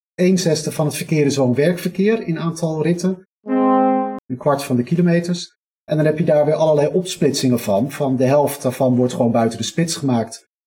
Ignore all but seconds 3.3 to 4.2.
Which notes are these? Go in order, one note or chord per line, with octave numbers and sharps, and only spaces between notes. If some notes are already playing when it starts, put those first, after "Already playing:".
G#3 C4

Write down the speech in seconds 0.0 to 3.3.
Een zesde van het verkeer is woon-werkverkeer in aantal ritten.